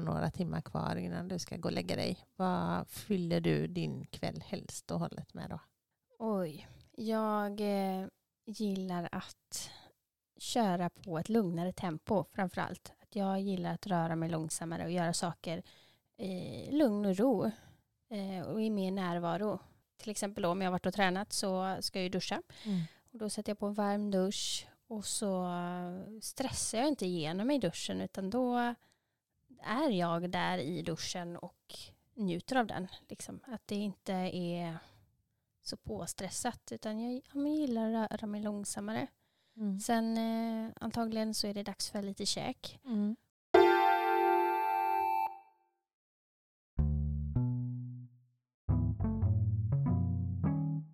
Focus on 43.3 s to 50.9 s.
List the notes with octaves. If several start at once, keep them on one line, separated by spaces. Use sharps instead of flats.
F4 G4 A4 G5 A5
D2
B2
D2 G#2 E3 B3
F#1 A3
F#2 A2
C#3
F#2 B2 F3 B3
D#3 G3 A3 C#4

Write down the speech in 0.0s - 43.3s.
några timmar kvar innan du ska gå och lägga dig. Vad fyller du din kväll helst och hållet med då? Oj, jag eh, gillar att köra på ett lugnare tempo framför allt. Att jag gillar att röra mig långsammare och göra saker i lugn och ro eh, och i mer närvaro. Till exempel då, om jag har varit och tränat så ska jag ju duscha. Mm. Och då sätter jag på en varm dusch och så stressar jag inte igenom mig i duschen utan då är jag där i duschen och njuter av den. Liksom. Att det inte är så påstressat utan jag, ja, jag gillar att röra mig långsammare. Mm. Sen eh, antagligen så är det dags för lite käk. Mm.